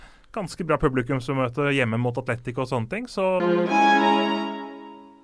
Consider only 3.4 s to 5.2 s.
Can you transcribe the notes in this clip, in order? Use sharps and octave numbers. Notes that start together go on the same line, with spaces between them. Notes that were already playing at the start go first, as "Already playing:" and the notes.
Already playing: F3 G#3 F4
G#3 C#4 E4 G#5
A#5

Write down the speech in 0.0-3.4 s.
ganske bra publikumsmøte hjemme mot Atletico og sånne ting, så,